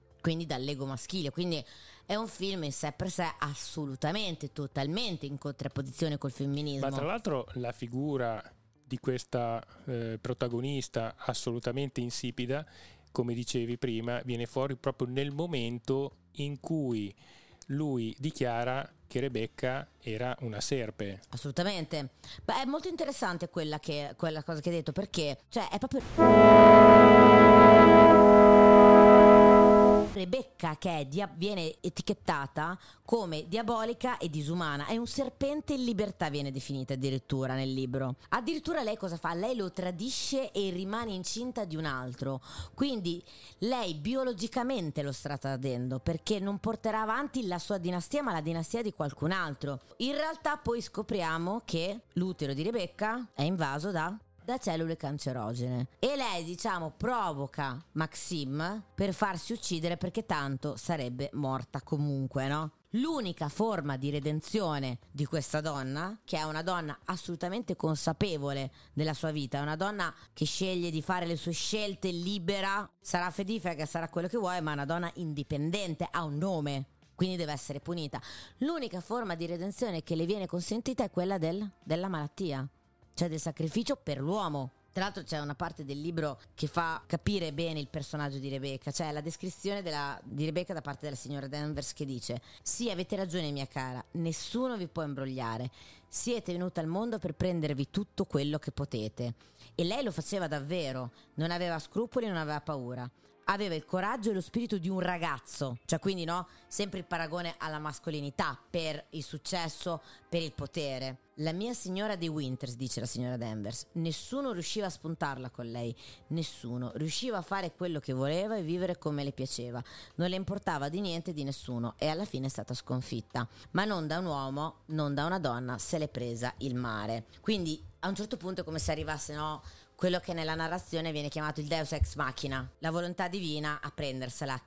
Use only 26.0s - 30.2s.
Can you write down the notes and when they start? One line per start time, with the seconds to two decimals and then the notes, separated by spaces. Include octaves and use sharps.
26.18 A2 G#3 B3 E4
28.09 G#3 B3 E4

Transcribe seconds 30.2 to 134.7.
Rebecca che dia- viene etichettata come diabolica e disumana. È un serpente in libertà, viene definita addirittura nel libro. Addirittura lei cosa fa? Lei lo tradisce e rimane incinta di un altro. Quindi lei biologicamente lo sta tradendo perché non porterà avanti la sua dinastia, ma la dinastia di qualcun altro. In realtà poi scopriamo che l'utero di Rebecca è invaso da da cellule cancerogene e lei diciamo provoca Maxim per farsi uccidere perché tanto sarebbe morta comunque no? L'unica forma di redenzione di questa donna, che è una donna assolutamente consapevole della sua vita, è una donna che sceglie di fare le sue scelte libera, sarà fedifega, sarà quello che vuoi, ma è una donna indipendente, ha un nome, quindi deve essere punita. L'unica forma di redenzione che le viene consentita è quella del, della malattia cioè del sacrificio per l'uomo. Tra l'altro c'è una parte del libro che fa capire bene il personaggio di Rebecca, cioè la descrizione della, di Rebecca da parte della signora Danvers che dice Sì, avete ragione mia cara, nessuno vi può imbrogliare, siete venuta al mondo per prendervi tutto quello che potete. E lei lo faceva davvero, non aveva scrupoli, non aveva paura aveva il coraggio e lo spirito di un ragazzo, cioè quindi no, sempre il paragone alla mascolinità per il successo, per il potere. La mia signora dei Winters, dice la signora Danvers, nessuno riusciva a spuntarla con lei, nessuno, riusciva a fare quello che voleva e vivere come le piaceva, non le importava di niente di nessuno. E alla fine è stata sconfitta, ma non da un uomo, non da una donna, se l'è presa il mare. Quindi a un certo punto è come se arrivasse no, quello che nella narrazione viene chiamato il Deus ex machina, la volontà divina a prendersela.